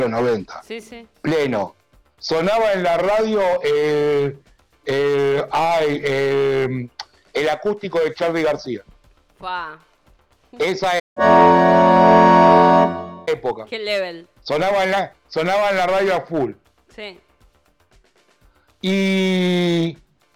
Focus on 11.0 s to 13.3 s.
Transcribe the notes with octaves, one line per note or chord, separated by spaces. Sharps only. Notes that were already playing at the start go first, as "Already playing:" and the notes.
F2 A3 C#5 D5 F#5 A#5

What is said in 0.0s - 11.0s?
los 90, Sí, sí. pleno. Sonaba en la radio el, el- ay, el- el acústico de Charlie García, Fua. esa